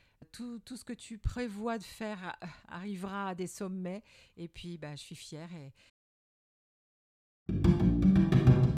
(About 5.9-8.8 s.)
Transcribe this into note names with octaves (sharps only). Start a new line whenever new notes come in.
G1
F3
A#1
G3
E3
B2
B2
D2